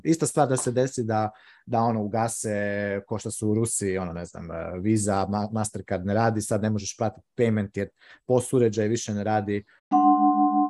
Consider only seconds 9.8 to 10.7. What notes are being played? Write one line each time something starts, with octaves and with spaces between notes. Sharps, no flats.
G#3 D4 F#5 C6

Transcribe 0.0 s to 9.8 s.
Ista stvar da se desi da, da ono ugase, ko što su u Rusiji, ono ne znam, Visa, Mastercard ne radi, sad ne možeš pratiti payment jer post uređaj više ne radi,